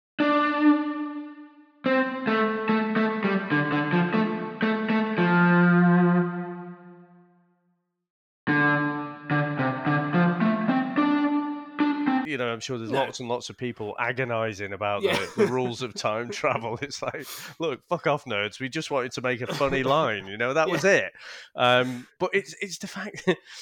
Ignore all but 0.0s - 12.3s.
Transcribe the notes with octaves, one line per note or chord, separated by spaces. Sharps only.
D4
C4
A3
A3
A3
G3
D3
D3
F3
A3
A3
A3
F3
D3
D3
C3
D3
F3
A3
C4
D4
D4
C4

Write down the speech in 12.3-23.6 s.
You know, I'm sure there's No. lots and lots of people agonising about Yeah. the, the rules of time travel. It's like, look, fuck off, nerds. We just wanted to make a funny line, you know, that was it. Um, but it's it's the fact